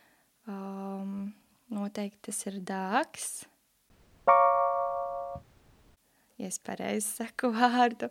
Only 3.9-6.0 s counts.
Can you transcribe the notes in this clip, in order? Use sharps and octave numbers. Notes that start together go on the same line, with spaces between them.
C#5 F5 A#5 C#6 D6